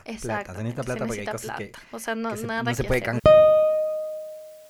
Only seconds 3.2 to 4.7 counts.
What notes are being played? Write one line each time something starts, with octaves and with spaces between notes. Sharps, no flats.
D#5